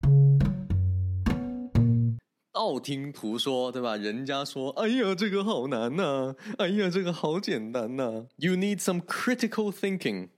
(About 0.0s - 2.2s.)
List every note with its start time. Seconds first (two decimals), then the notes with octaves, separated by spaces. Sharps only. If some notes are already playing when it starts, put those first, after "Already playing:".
0.03 C#3
0.40 F3 F#3
0.70 F#2
1.26 B3 C#4
1.75 A#2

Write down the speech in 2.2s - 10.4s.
道听途说，对吧？人家说：“哎呀，这个好难呐！哎呀，这个好简单呐！” You need some critical thinking。